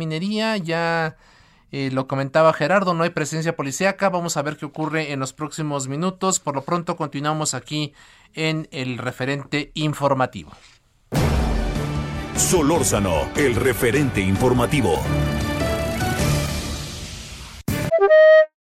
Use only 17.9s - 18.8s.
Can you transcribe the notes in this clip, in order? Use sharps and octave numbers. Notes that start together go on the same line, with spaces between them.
E5
G4
D#5